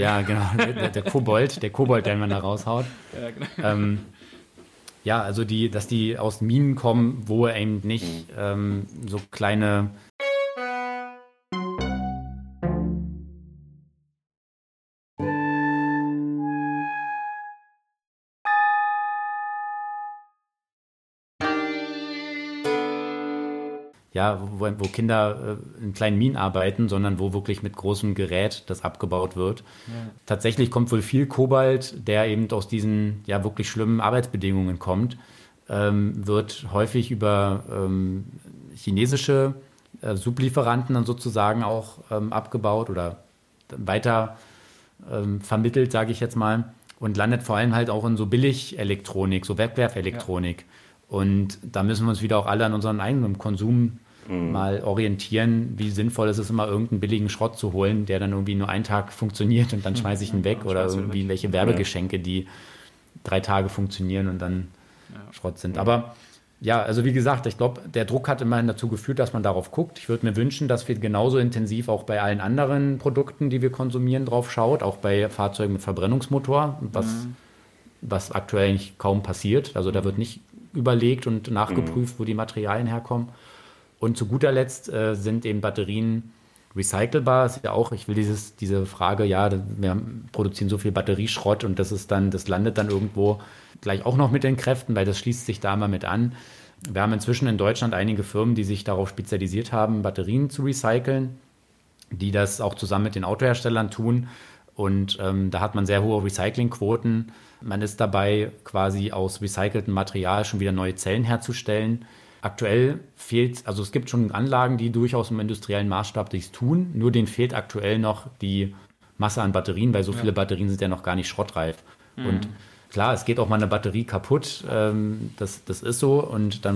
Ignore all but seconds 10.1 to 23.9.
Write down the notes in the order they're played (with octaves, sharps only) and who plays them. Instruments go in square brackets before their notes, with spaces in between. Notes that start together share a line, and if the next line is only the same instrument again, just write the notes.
[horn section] C#5
B3
[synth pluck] F#3 C6
C2 F#5
D2 F3
[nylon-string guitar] D3 B4 [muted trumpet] A5
[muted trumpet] G#5
[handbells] G#5 D#6 A6
[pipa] D#3 G4 [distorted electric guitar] D4
[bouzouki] D3 B3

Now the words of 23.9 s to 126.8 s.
ja, wo, wo Kinder äh, in kleinen Minen arbeiten, sondern wo wirklich mit großem Gerät das abgebaut wird. Ja. Tatsächlich kommt wohl viel Kobalt, der eben aus diesen ja wirklich schlimmen Arbeitsbedingungen kommt, ähm, wird häufig über ähm, chinesische äh, Sublieferanten dann sozusagen auch ähm, abgebaut oder weiter ähm, vermittelt, sage ich jetzt mal, und landet vor allem halt auch in so Billig-Elektronik, so Wegwerfelektronik. Ja. Und da müssen wir uns wieder auch alle an unseren eigenen Konsum mhm. mal orientieren, wie sinnvoll ist es immer, irgendeinen billigen Schrott zu holen, der dann irgendwie nur einen Tag funktioniert und dann schmeiße ich ihn weg oder irgendwie welche Werbegeschenke, die drei Tage funktionieren und dann ja. Schrott sind. Aber ja, also wie gesagt, ich glaube, der Druck hat immerhin dazu geführt, dass man darauf guckt. Ich würde mir wünschen, dass wir genauso intensiv auch bei allen anderen Produkten, die wir konsumieren, drauf schaut, auch bei Fahrzeugen mit Verbrennungsmotor, was, mhm. was aktuell eigentlich kaum passiert. Also da wird nicht überlegt und nachgeprüft, mhm. wo die Materialien herkommen. Und zu guter Letzt äh, sind eben Batterien recycelbar. Ist ja auch, ich will dieses, diese Frage, ja, wir produzieren so viel Batterieschrott und das ist dann, das landet dann irgendwo gleich auch noch mit den Kräften, weil das schließt sich da mal mit an. Wir haben inzwischen in Deutschland einige Firmen, die sich darauf spezialisiert haben, Batterien zu recyceln, die das auch zusammen mit den Autoherstellern tun. Und ähm, da hat man sehr hohe Recyclingquoten. Man ist dabei, quasi aus recyceltem Material schon wieder neue Zellen herzustellen. Aktuell fehlt, also es gibt schon Anlagen, die durchaus im industriellen Maßstab dies tun, nur denen fehlt aktuell noch die Masse an Batterien, weil so ja. viele Batterien sind ja noch gar nicht schrottreif. Mhm. Und klar, es geht auch mal eine Batterie kaputt, ähm, das, das ist so und dann